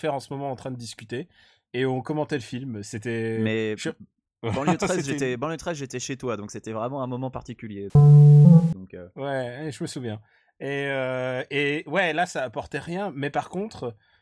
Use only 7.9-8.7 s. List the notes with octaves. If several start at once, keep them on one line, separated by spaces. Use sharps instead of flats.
D3
F3
E3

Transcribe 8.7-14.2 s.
Donc euh, Ouais, je me souviens. Et, euh, et ouais, là, ça apportait rien. Mais par contre,